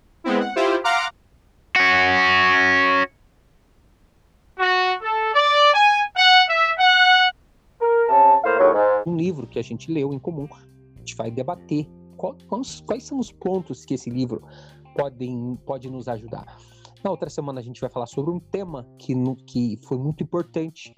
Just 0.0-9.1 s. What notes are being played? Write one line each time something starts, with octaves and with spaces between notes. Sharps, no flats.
G#3 B3 C4 E4
F#5
E4 F4 G4 C5
F5 F#5 A#5 C6 D6 F6
C#4 F#4
F#4
A4
D5
G#5
F#5
E5
F#5
A#4
C3 C#4 A5
A2 A#3 C5 F5
D#2 A2 F#3 C#5
G#2